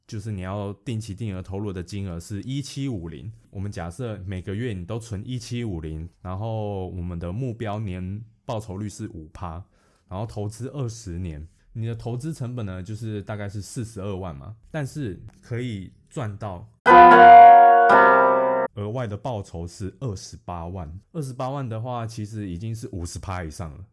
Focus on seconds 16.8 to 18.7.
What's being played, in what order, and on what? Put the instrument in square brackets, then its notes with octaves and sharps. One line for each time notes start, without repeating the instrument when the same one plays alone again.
[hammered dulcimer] F3 B3 B4 G5
A#4 C#5 F5 F#5
C3 G3